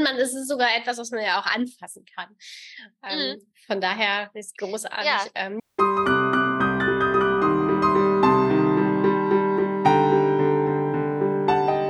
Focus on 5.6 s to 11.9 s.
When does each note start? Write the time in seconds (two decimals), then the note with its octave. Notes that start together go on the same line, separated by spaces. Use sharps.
5.78 G3 C6 D#6
5.97 D#6
6.06 C3 D6 F#6
6.33 C3 D6 F#6
6.60 C2 D#6 G6
6.80 F#6 A6
6.87 G3
7.01 D#6 G6
7.14 G3 D#6
7.21 D6 F#6
7.42 D#3 C6 D#6
7.69 G3
7.82 C6 D#6
7.95 G3
8.23 C3 A5 C6
8.50 D#3
8.77 G3
9.04 G3
9.31 G3
9.58 G3
9.85 D3 G5 A#5
10.12 G3
10.39 D3
10.67 D3
10.94 D3
11.21 G3
11.47 G3 F#5 A5
11.68 D#5 G5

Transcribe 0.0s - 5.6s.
man, es ist sogar etwas, was man ja auch anfassen kann. Ähm, mhm. Von daher ist großartig. Ja. Ähm,